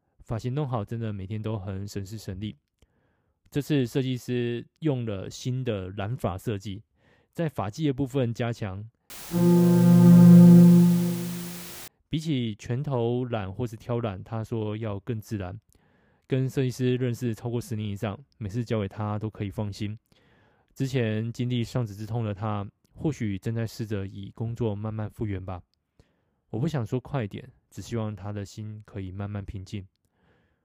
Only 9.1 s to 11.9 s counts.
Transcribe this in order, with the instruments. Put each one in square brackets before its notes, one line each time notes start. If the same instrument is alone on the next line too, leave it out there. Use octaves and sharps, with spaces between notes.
[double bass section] B2 F3